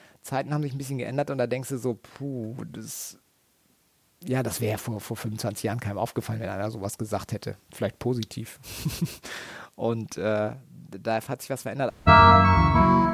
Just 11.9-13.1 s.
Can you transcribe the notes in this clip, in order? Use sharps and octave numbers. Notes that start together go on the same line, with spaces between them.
F#2 D#3 G#3 A#3 E5 E6
F#2
C#6
C#2 E3
F#3 A#3 E4